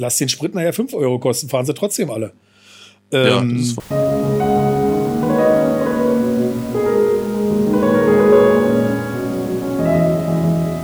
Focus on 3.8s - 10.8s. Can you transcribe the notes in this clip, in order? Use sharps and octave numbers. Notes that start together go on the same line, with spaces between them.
C#3 D#5
C#2
C#3
C#2 F#5
C#3
G#3
D#3
A#3
D#3 B4
C#5
A#3 D#5
C#4
C#4
C#5
A#3 B4
A#3
B2
B2
B2
B2
G#4
G#3 A#4
G#3
G#3
G#3
D#2
D#3
B4
A#2 C#5
A#4
G#3
G#4
A#2 B4
G#3 C#5
A#2
C#4
C#4
C#4
B2
F#3
F#3
C#4
E2 D#5
E5
E2 D#5
F#3
E2
E2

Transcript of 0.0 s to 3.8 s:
Lass den Sprit nachher 5 Euro kosten, fahren sie trotzdem alle. Ähm,